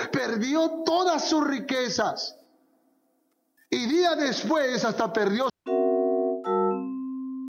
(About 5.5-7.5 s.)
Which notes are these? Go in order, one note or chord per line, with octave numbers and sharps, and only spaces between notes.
C4 C#4 F#4 A#4 E5 F#5
G3 F#4 A#4 F5 A5 E6
C4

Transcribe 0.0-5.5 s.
Perdió todas sus riquezas. Y día después hasta perdió